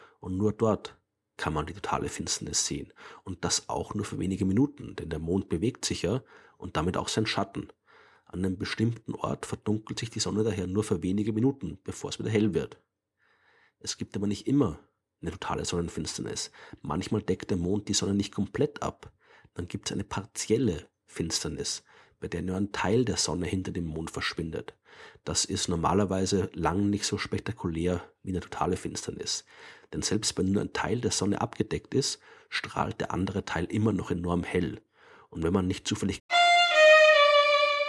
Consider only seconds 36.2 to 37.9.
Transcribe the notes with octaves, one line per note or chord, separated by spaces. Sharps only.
F5
D#5
D5